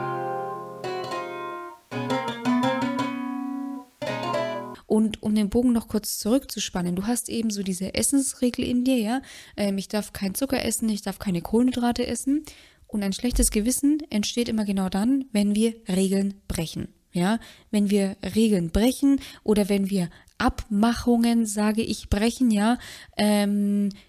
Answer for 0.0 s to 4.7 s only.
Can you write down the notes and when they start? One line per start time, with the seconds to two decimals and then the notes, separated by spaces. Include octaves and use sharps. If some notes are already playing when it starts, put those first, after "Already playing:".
Already playing: C3 F3 G#3 F4 G4
0.84 E4 F#4
1.04 F#4
1.11 D#4 F4
1.91 B2 G#3 B3 C#4
2.10 A#3 C4
2.28 A#3
2.45 A3 B3
2.63 A#3 C4
2.82 B3 C#4
2.99 B3 C#4
4.02 D4
4.06 B2 G#3 C#4 D#4
4.23 F4
4.33 D4 E4